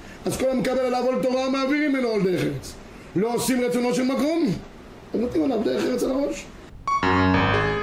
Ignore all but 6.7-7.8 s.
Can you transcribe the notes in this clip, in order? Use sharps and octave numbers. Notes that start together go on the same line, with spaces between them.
C#6
F#2
G#1
G#4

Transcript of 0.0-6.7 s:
אז כל המקבל עליו עול תורה מעבירים ממנו עול דרך ארץ. לא עושים רצונו של מקום, אז נותנים עליו דרך ארץ על הראש.